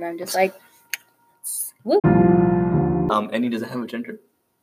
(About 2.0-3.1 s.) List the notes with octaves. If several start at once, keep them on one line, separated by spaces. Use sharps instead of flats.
C2 A#2 F3 F4
D#2 D3 F3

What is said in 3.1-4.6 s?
Um, and he doesn't have a gender.